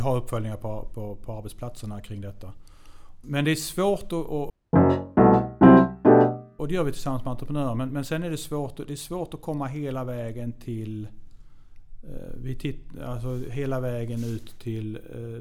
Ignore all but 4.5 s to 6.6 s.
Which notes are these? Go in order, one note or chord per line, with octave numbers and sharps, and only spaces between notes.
F#1 F#2 F#3
C2 B2 A3
C2 C3 F#3 C4 E4
B2 A3 D4 G4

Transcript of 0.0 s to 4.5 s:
har uppföljningar på, på, på, arbetsplatserna kring detta. Men det är svårt och,